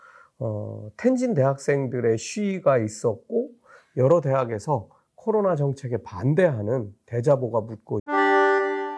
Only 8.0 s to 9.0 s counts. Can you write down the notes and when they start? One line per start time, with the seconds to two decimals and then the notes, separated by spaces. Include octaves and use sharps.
8.08 D4
8.12 G4
8.17 D5